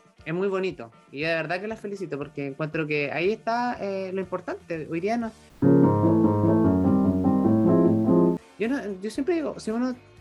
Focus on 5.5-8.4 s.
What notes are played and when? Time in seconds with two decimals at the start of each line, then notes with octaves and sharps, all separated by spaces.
5.62 C#3 F3 A#3
5.83 G#2
6.03 E3 A3
6.24 G#2
6.43 E3 A3
6.64 F#2
6.84 D#3 G3 C4
7.04 F#2
7.24 D#3 G3 C4
7.44 A2
7.64 F3 G#3 C4 E4
7.85 A2
8.04 F3 G#3 C4 E4